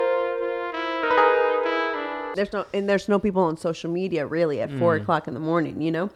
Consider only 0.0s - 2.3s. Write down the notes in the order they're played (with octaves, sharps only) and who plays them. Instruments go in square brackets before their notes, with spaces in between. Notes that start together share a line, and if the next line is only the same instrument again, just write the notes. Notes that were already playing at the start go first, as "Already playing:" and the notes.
Already playing: [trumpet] F4 [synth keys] A#4 C5
[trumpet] F4
E4
[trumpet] D#4 [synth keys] A#4
[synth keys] B4
G#4 A#4
[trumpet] E4
D4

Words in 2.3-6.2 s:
there's no, and there's no people on social media really at four mm. o'clock in the morning, you know?